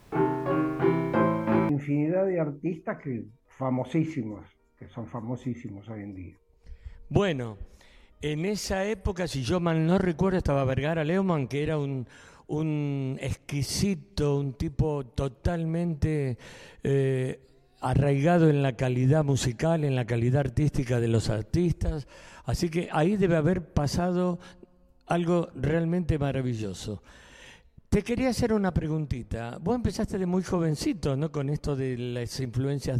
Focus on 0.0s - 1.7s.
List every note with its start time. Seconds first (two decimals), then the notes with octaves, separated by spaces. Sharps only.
0.12 C3 D#3 A4
0.46 C3 D#3 C#5
0.79 C3 E3
1.13 A2 E3 C5
1.47 A2 E3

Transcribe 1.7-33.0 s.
infinidad de artistas que famosísimos, que son famosísimos hoy en día. Bueno, en esa época, si yo mal no recuerdo, estaba Vergara Leumann, que era un, un exquisito, un tipo totalmente eh, arraigado en la calidad musical, en la calidad artística de los artistas. Así que ahí debe haber pasado algo realmente maravilloso. Te quería hacer una preguntita. Vos empezaste de muy jovencito, ¿no? Con esto de las influencias